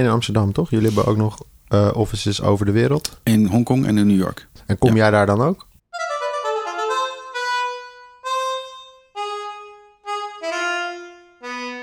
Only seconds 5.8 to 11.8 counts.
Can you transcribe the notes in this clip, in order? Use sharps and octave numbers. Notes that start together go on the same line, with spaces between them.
F5
E5
D5
B4
D5
A4
G#4
F4
A4
C5
B4
C5
G#4
G#4
E4
F4
B3